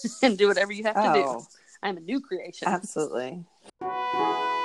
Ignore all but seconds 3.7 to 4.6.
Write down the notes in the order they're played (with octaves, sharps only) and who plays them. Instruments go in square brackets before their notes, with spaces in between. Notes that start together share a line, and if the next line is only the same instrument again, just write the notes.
[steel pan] F#4 [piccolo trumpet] B4
[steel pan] F#4
E4 G#4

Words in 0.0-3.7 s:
and do whatever you have to do. Oh, I'm a new creation. absolutely.